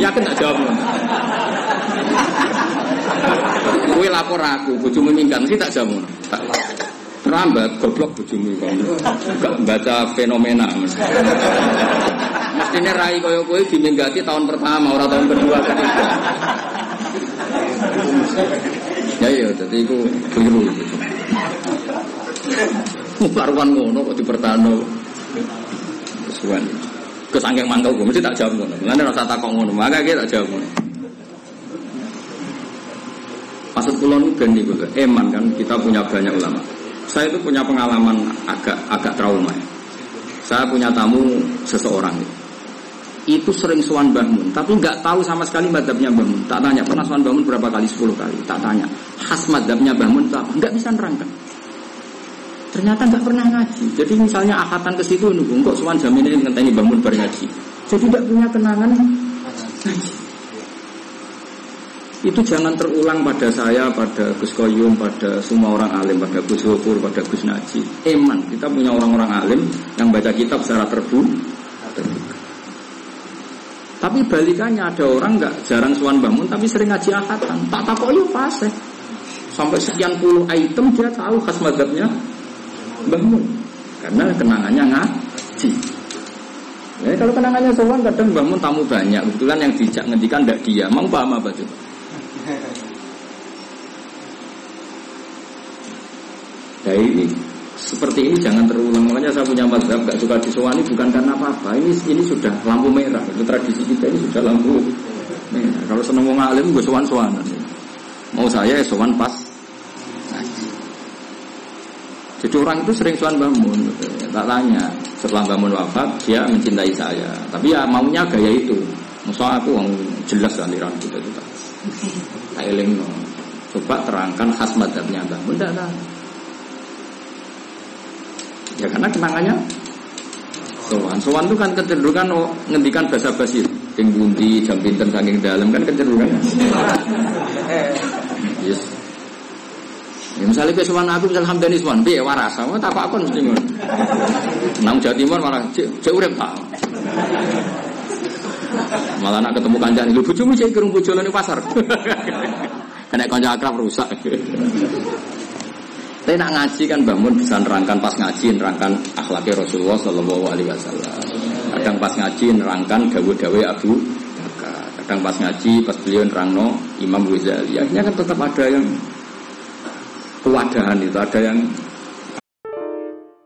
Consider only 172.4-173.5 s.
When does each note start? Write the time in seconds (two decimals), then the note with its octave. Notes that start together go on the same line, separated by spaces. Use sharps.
172.65 A4
172.69 G#4
172.73 D5
172.77 F4
172.81 D#4